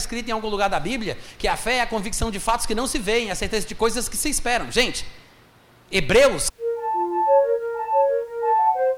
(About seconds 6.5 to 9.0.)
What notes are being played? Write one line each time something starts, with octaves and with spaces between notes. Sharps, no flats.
A#4
A5
F4
A5
C#5
A#4
A#4
A5
C#5
A#4
A#4
A5
F#5
C5